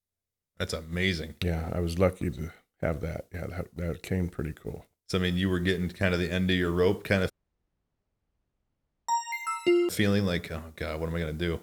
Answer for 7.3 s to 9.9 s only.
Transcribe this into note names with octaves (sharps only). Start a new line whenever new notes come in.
A#5
C7
E6
F4